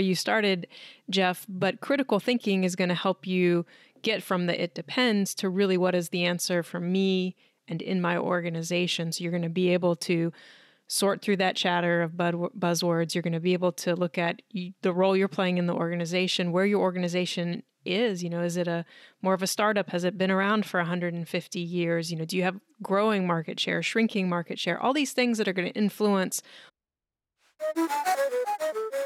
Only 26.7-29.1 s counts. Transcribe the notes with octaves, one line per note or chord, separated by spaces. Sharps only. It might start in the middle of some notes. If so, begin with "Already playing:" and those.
D#5
E4
A5
F#5
C#5
B4
G#5
D#5
A4
C#5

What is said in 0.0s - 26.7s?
you started, Jeff. But critical thinking is going to help you get from the it depends to really what is the answer for me and in my organization. So you're going to be able to sort through that chatter of buzzwords. You're going to be able to look at the role you're playing in the organization, where your organization is. You know, is it a more of a startup? Has it been around for 150 years? You know, do you have growing market share, shrinking market share? All these things that are going to influence